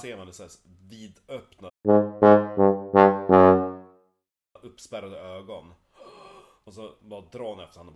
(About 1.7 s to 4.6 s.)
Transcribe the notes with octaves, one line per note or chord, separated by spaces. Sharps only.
G#2
G#2
G2
G2
F#2